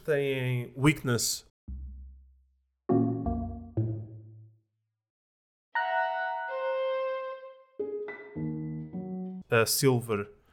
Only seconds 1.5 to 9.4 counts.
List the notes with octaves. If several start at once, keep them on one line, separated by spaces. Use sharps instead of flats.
C2
A#2 E3 A#3 C#4 F#4
B1 F2 A#3
A2
E5 F#5 A#5 F#6
C5
G#4
B6
D#2
F#3